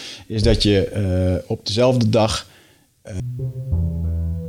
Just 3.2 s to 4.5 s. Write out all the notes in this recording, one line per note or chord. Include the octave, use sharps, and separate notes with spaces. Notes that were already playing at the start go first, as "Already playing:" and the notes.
Already playing: B2
C3
E2
E3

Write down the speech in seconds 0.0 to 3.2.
Is dat je eh, op dezelfde dag,